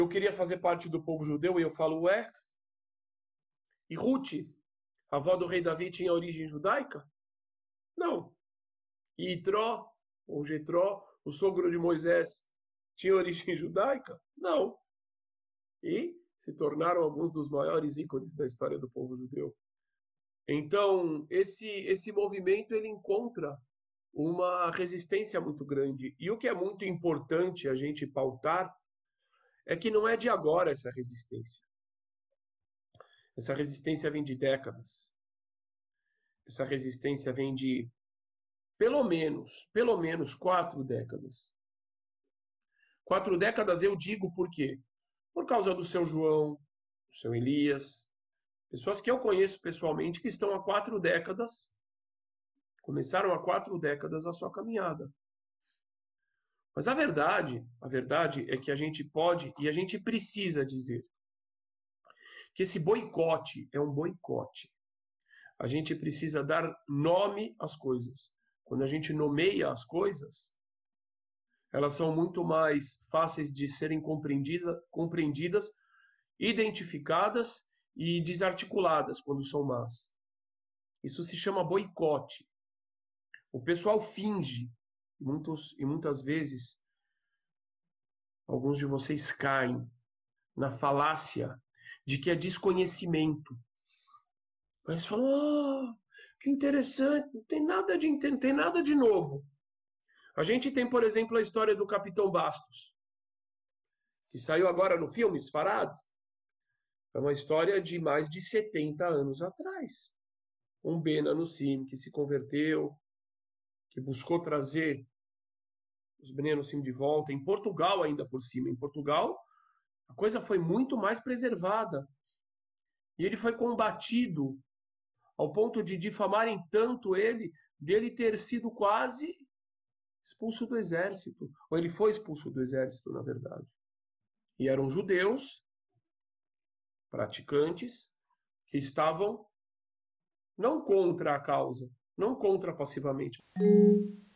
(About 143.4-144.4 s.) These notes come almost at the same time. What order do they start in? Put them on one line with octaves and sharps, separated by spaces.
F#3 G#4 G#3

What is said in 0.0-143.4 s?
eu queria fazer parte do povo judeu. E eu falo: Ué? E Ruth, a avó do rei Davi, tinha origem judaica? Não. E Itró, ou Getró, o sogro de Moisés, tinha origem judaica? Não. E se tornaram alguns dos maiores ícones da história do povo judeu. Então, esse, esse movimento ele encontra uma resistência muito grande. E o que é muito importante a gente pautar é que não é de agora essa resistência. Essa resistência vem de décadas. Essa resistência vem de pelo menos, pelo menos quatro décadas. Quatro décadas eu digo por quê? Por causa do seu João, do seu Elias, Pessoas que eu conheço pessoalmente que estão há quatro décadas, começaram há quatro décadas a sua caminhada. Mas a verdade, a verdade é que a gente pode e a gente precisa dizer que esse boicote é um boicote. A gente precisa dar nome às coisas. Quando a gente nomeia as coisas, elas são muito mais fáceis de serem compreendidas, compreendidas identificadas e desarticuladas quando são más. Isso se chama boicote. O pessoal finge, e, muitos, e muitas vezes alguns de vocês caem na falácia de que é desconhecimento. Mas falam, oh, que interessante, não tem nada de não tem nada de novo. A gente tem, por exemplo, a história do Capitão Bastos, que saiu agora no filme Esfarado. É uma história de mais de 70 anos atrás. Um Bena no Sim que se converteu, que buscou trazer os Bena no Sim de volta, em Portugal ainda por cima. Em Portugal, a coisa foi muito mais preservada. E ele foi combatido ao ponto de difamarem tanto ele, dele ter sido quase expulso do exército. Ou ele foi expulso do exército, na verdade. E eram judeus praticantes que estavam não contra a causa, não contra passivamente,